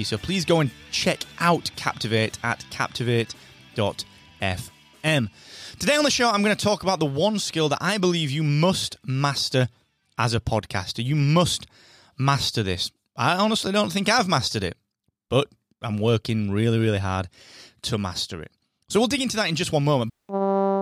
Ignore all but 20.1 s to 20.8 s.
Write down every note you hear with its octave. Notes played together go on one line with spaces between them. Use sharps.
G3